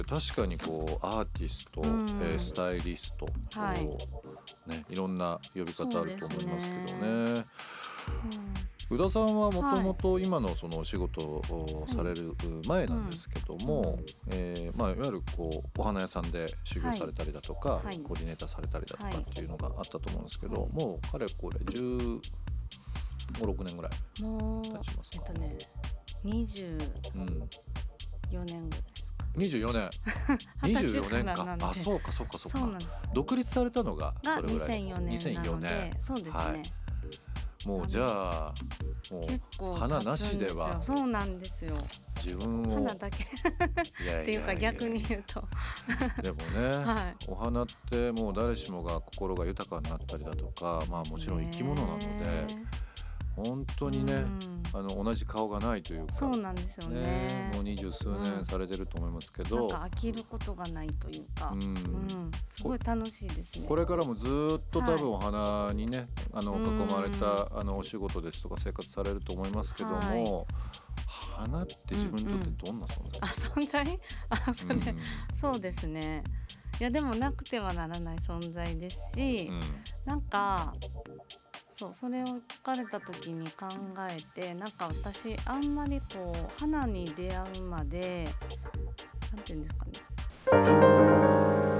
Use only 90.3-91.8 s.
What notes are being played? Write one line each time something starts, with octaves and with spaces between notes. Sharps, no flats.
C5
G2 A#4
D#3 G#3 D#4 A#4
G2 C5
D#3 G#3 D#4 A#4
A#4
G2 C5
C#5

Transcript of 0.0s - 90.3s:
確かにこうアーティスト、うん。えースタイリスト、はい。ね、いろんな呼び方あると思いますけどね。宇田さんはもともと今のそのお仕事をされる前なんですけども、うん。えーまあ、いわゆるこうお花屋さんで修行されたりだとか、はい。コーディネーターされたりだとかはいっていうのがあったと思うんですけど、もうかれこれ1 5 6年ぐらい、経ちますか？えっとね 24うん、年ぐらいですか。24年。二十歳24年かあそうかそうかそうか。独立されたのががそれぐらい2004年なので。2004そうですね。はいもうじゃあもう花なしでは。そうなんですよ。自分を。花だけ。っていうか逆に言うと、でもね、はい。お花ってもう誰しもが心が豊かになったりだとかまあもちろん生き物なのでね本当にね、うん。あの同じ顔がないというか。そうなんですよね。もう二十数年されてると思いますけど、か飽きることがないというか、ううん。ん、すごい楽しいですね。これからもずーっと多はい分お花にね、あのうん囲まれたあのお仕事ですとか生活されると思いますけども、はい。花って自分にとってどんな存在あ存在？あそれ、うん。そうですね。いやでもなくてはならない存在ですし、うん。なんかそうそれを聞かれた時に考えてなんか私あんまりこう花に出会うまでなんていうんですかね。